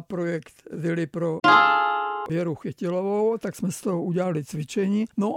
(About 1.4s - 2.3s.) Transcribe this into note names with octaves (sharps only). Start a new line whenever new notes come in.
F4 G#4 A4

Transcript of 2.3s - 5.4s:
Věru Chytilovou, tak jsme z toho udělali cvičení. No